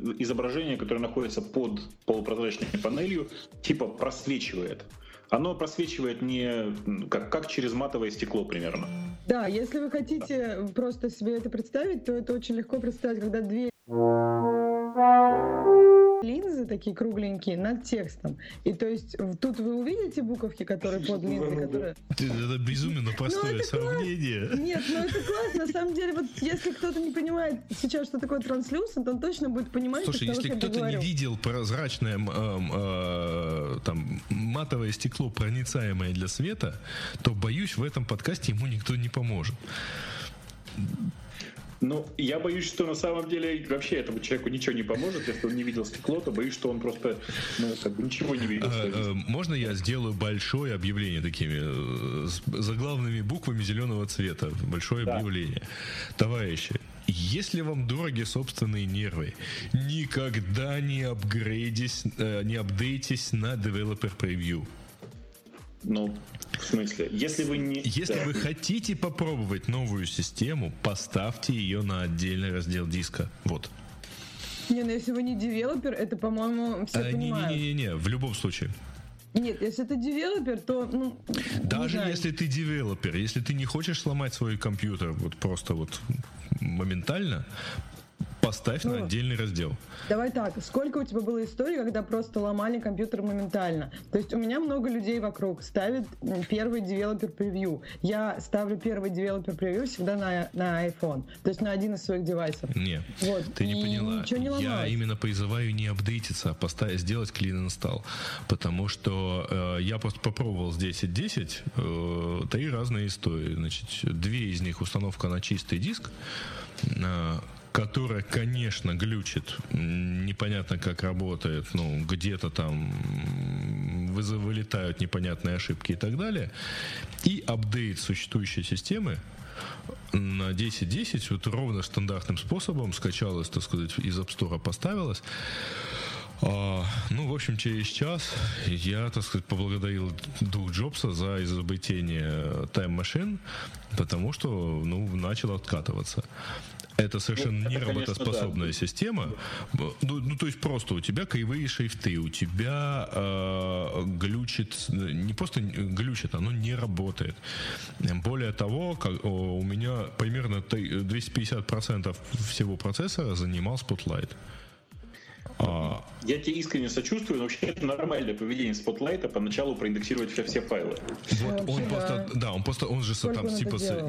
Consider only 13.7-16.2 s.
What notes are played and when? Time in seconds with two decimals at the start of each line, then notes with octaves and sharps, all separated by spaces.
13.90 A#2
14.42 A#3
14.96 B3
15.30 C2
15.64 G4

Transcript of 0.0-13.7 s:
изображение, которое находится под полупрозрачной панелью, типа просвечивает. Оно просвечивает не как, как через матовое стекло примерно. Да, если вы хотите просто себе это представить, то это очень легко представить, когда две